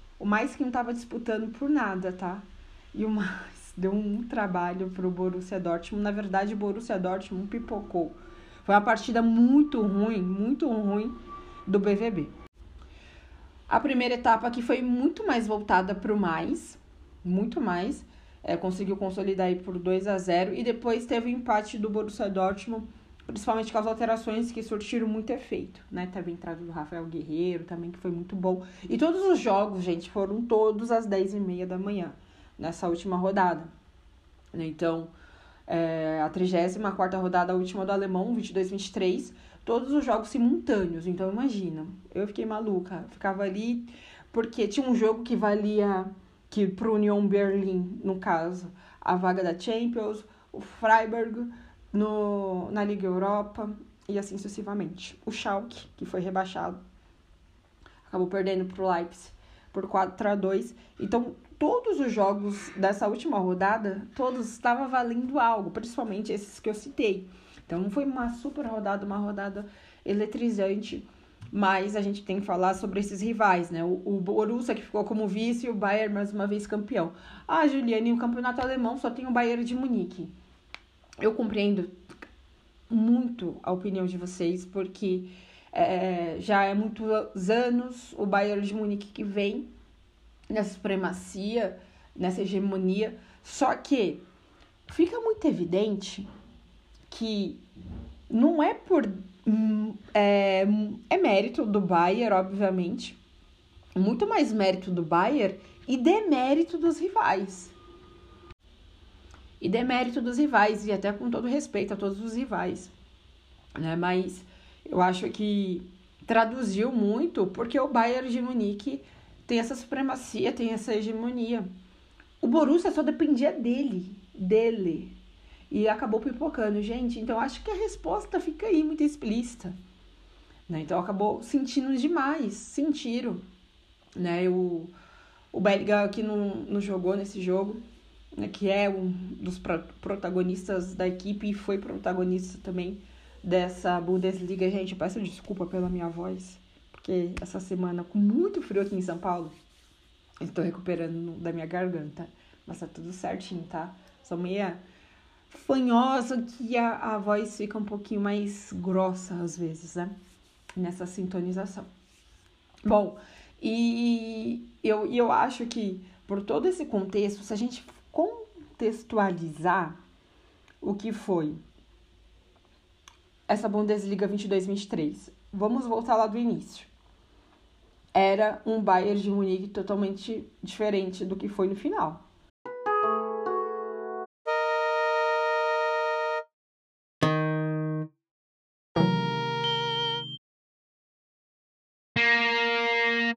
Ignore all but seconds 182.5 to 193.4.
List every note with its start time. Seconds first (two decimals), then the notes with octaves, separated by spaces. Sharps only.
182.65 B4
182.86 G#4
183.03 A3
183.46 F#4
184.47 A#4 D#5
187.23 D#3
188.96 C3 D#3 E3 F#3 A3 A#4
189.64 G7
192.16 A#3